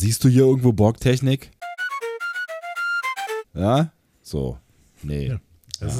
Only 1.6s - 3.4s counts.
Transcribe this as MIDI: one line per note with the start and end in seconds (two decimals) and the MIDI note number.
1.62 1.73 77
1.78 1.90 90
1.90 1.98 85
2.02 2.16 70
2.20 2.34 89
2.34 2.44 90
2.48 2.61 76
2.62 2.73 77
2.76 3.00 89
3.03 3.12 84
3.17 3.28 79
3.28 3.39 69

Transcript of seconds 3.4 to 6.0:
Ja? So. Nee. Ja, das ja.